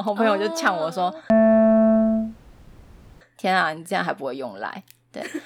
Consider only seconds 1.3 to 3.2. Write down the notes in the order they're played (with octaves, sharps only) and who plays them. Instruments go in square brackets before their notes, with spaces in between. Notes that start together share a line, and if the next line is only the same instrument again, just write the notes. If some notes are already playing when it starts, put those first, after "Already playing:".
Already playing: [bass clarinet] A3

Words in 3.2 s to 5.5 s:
天啊，你这样还不会用来？”对，